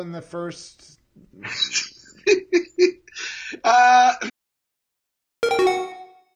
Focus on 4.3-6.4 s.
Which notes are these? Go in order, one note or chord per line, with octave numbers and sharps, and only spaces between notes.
A#4
G5
F#4
F#5